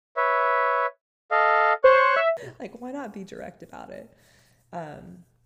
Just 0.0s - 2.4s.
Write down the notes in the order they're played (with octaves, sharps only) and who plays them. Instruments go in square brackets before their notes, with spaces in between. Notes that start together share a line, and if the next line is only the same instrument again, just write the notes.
[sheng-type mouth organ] B4 C#5 E5
A4 D#5 F5
[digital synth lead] C5 [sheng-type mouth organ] C#5 C#6 F#6
[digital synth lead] E5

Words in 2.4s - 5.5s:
Like why not be direct about it? Um